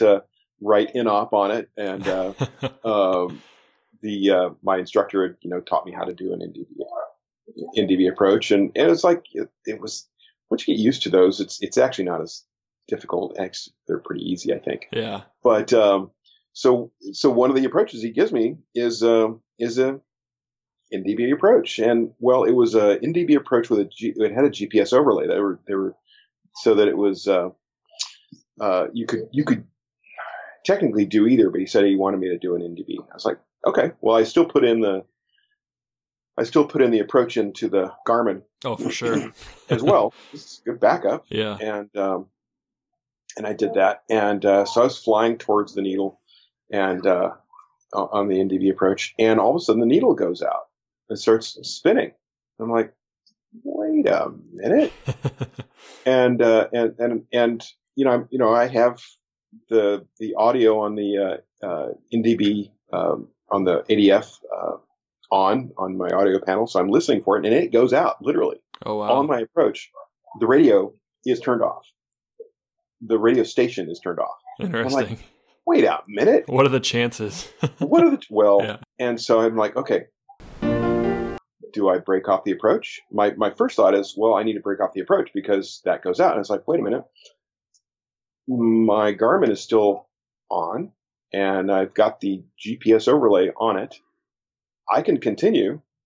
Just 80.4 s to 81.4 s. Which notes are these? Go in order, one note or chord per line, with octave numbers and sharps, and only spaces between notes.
A#2 F3 D4
F4
G4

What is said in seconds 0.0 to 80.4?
uh, write inop on it, and uh, um, the uh, my instructor had you know taught me how to do an NDB NDB approach, and, and it's like it, it was once you get used to those, it's it's actually not as difficult. Actually, they're pretty easy, I think. yeah. But um, so so one of the approaches he gives me is um is a NDB approach, and well, it was a NDB approach with a G, it had a GPS overlay. They were they were so that it was uh, uh, you could you could technically do either, but he said he wanted me to do an NDB. I was like, okay, well, I still put in the I still put in the approach into the Garmin Oh, for sure. as well. It's good backup Yeah. and um, and I did that, and uh, so I was flying towards the needle, and uh, on the NDB approach, and all of a sudden the needle goes out and starts spinning. I'm like, wait a minute, and uh, and and and you know, I'm, you know, I have the the audio on the uh, uh, NDB um, on the ADF uh, on on my audio panel, so I'm listening for it, and it goes out literally oh wow. on my approach, the radio is turned off. The radio station is turned off. Interesting. Wait a minute. what are the chances? What are the well? Yeah. And so I'm like, okay,